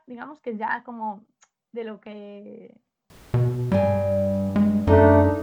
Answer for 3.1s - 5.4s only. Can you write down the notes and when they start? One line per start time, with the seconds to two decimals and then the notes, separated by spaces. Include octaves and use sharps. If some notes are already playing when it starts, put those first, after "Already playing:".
3.34 B2
3.72 G2 G3 G#5
4.56 G#3
4.87 F#2 A3 D4 D#4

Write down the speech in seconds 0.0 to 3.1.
digamos, que ya como de lo que,